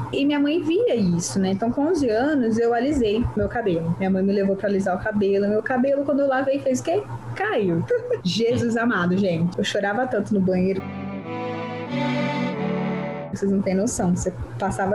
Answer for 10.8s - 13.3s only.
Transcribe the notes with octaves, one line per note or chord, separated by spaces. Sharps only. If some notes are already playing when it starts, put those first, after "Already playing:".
Already playing: F#2 C#3 G3 B3
A2 E3 B3
C#3 F#3 B3 D4
E2 D3 F#3 A3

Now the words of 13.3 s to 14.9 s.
que vocês não têm noção. Você passava